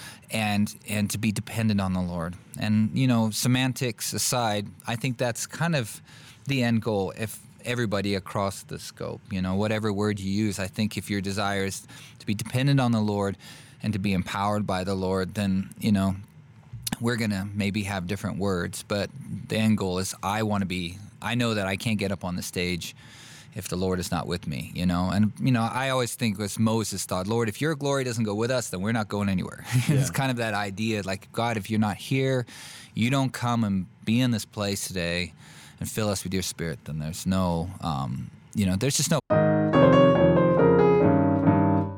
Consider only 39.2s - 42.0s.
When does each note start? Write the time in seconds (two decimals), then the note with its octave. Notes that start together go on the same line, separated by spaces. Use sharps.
39.30 G#2 D#3 D#5
39.73 F2 C3 D#3 C#5
39.82 C5
39.93 C#5
40.15 F2 C3 D#3 C#5
40.36 C5
40.57 F2 C#3 A#4
40.79 G#4
41.00 G2 D#3 C#4
41.43 G2 D#3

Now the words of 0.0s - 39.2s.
and and to be dependent on the Lord. And you know, semantics aside, I think that's kind of the end goal. If everybody across the scope, you know, whatever word you use, I think if your desire is to be dependent on the Lord and to be empowered by the Lord, then you know, we're gonna maybe have different words, but the end goal is I want to be. I know that I can't get up on the stage if the Lord is not with me, you know? And, you know, I always think as Moses thought, Lord, if your glory doesn't go with us, then we're not going anywhere. Yeah. it's kind of that idea like, God, if you're not here, you don't come and be in this place today and fill us with your spirit, then there's no, um, you know, there's just no